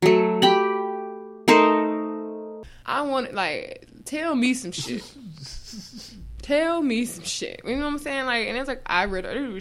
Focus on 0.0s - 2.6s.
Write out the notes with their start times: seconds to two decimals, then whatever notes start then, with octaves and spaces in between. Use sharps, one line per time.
0.02 F#3 A3
0.42 G4 G5 B5
1.48 A3 D#4 A#4 C5